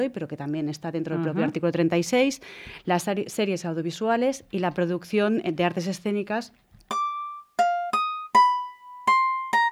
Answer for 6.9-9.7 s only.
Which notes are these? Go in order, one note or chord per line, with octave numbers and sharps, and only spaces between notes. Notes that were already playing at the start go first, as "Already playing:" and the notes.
D6
F5
D#6
B5
C6
A#5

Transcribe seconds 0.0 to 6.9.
hoy, pero que también está dentro del propio artículo 36, las series audiovisuales y la producción de artes escénicas